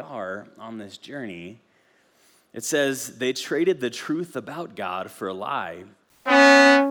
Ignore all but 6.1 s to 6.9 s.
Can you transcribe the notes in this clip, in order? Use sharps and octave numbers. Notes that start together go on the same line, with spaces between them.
B3 C#4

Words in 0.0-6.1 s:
are on this journey. It says, they traded the truth about God for a lie.